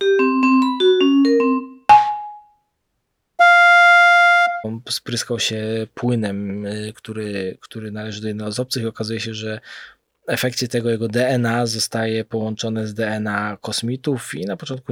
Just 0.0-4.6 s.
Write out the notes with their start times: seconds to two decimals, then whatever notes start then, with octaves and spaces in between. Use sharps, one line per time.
0.01 G4
0.19 C4
0.43 C4
0.62 B5
0.80 F#4
1.01 C#4
1.25 A#4
1.40 C4
1.89 G#5
3.40 F5